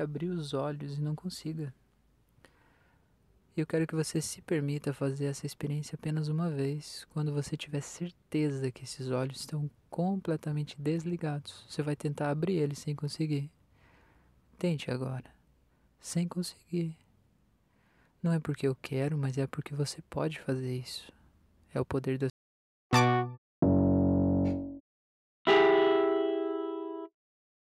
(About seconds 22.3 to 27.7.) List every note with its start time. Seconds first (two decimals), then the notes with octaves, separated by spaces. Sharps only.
22.93 B2 F#4 A5 D6
23.62 F#1
25.47 E4 G4 G#4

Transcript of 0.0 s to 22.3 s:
abrir os olhos e não consiga. E eu quero que você se permita fazer essa experiência apenas uma vez, quando você tiver certeza que esses olhos estão completamente desligados. Você vai tentar abrir eles sem conseguir. Tente agora, sem conseguir. Não é porque eu quero, mas é porque você pode fazer isso. É o poder da